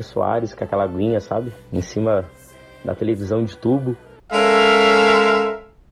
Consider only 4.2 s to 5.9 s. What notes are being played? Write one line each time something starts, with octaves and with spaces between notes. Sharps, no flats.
G#3 C#4 A4 A#4 E5 F5